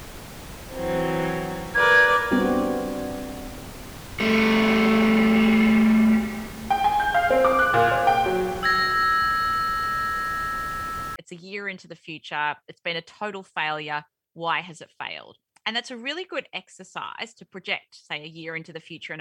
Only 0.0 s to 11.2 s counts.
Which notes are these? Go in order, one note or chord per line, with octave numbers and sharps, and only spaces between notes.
E3 F#3 C4
A#4 B4 D5 G#6
G3 B3 C4 D4 F#4
G3 A3
G5
G#5
G6
F5
C4
D6
F#6
A#2
C5
G5
F#3
E6 G#6 A#6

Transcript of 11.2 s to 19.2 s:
It's a year into the future. It's been a total failure. Why has it failed? And that's a really good exercise to project, say, a year into the future and